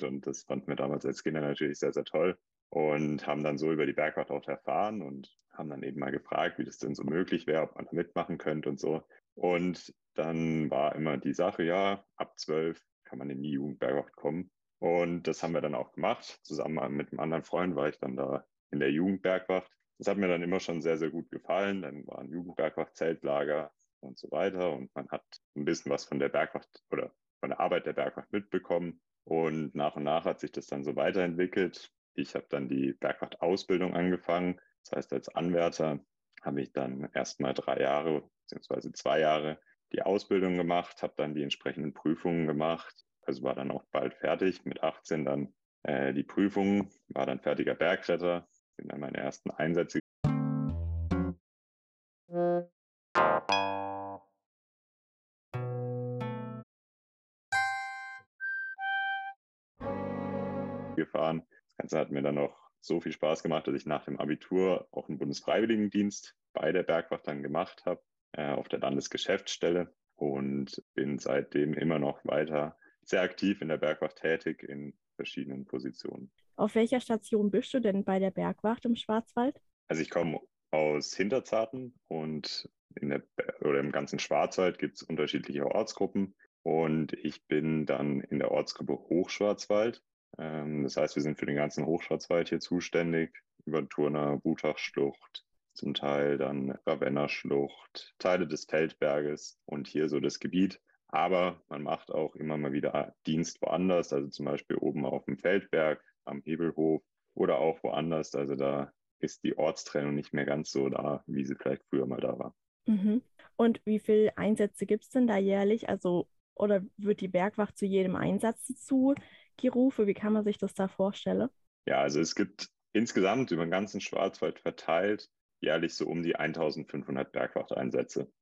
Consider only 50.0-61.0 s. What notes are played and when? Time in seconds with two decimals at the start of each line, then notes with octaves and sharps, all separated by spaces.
50.24 D3 A3 C4
50.69 E2
51.11 E2 F3 F#3 C#4
52.31 F3
53.15 D#2 G#2 C3 F3
53.49 G2 G#5
55.53 B2
56.20 A3
57.53 G5 C6
58.41 G6
58.78 G5
59.81 G1 D3 G3 A#3 B3 C#4